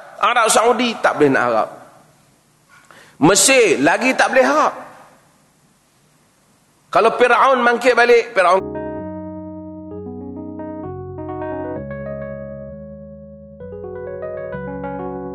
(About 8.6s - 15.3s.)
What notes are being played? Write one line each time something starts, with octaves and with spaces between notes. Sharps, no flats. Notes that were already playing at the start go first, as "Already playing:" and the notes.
Already playing: D#2 C#3 G#3 C#4 D#4 F#4 G#4
D#4
F#2 F#3
F#2 F#3 G#4
B3
C#4
D#4
D#4
G#1 F#2 C#3 F#4
D#4
F#4
D#4
C#4
B4
C#2 C#3 G#3 C#5
C#5
D#5
C#5
D#2 D#3 G#3
G#1 F#2 F#3 B4
G#4
F#4
B4
C#5
D#5
C#5
C#2 C#3 F#3 B4
C#4
C#4
F#4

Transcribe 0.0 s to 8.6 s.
Arab Saudi tak boleh nak harap. Mesir lagi tak boleh harap. Kalau Fir'aun mangkit balik, Fir'aun